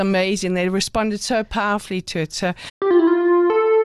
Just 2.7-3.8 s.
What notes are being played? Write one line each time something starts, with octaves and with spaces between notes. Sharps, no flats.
G4
F4
E4
F4
A4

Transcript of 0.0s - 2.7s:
amazing. They responded so powerfully to it. So